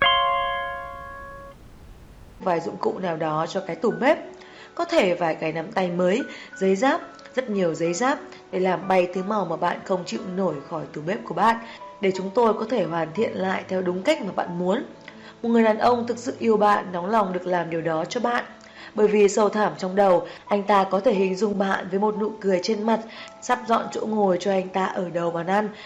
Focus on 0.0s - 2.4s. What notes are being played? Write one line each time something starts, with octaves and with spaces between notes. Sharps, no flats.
C#5 F5 C6